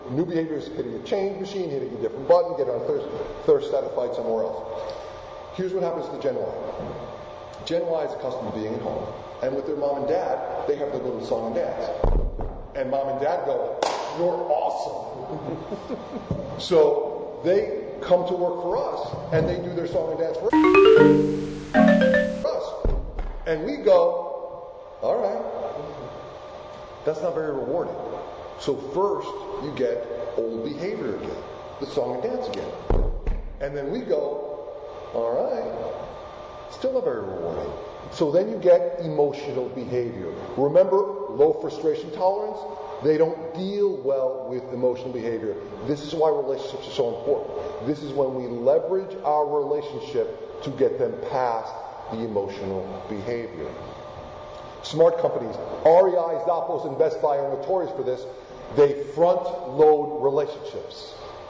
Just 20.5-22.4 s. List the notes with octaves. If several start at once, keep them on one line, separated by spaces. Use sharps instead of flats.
D#4
F#4
G4
A4
D3 G3 D4 A#4
F#3 A3 C4 D#5
D5
C5
D5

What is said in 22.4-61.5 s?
us. And we go, All right. That's not very rewarding. So first, you get old behavior again, the song and dance again. And then we go, All right. Still not very rewarding. So then you get emotional behavior. Remember low frustration tolerance? They don't deal well with emotional behavior. This is why relationships are so important. This is when we leverage our relationship to get them past the emotional behavior. Smart companies, REI, Zappos, and Best Buy are notorious for this. They front load relationships.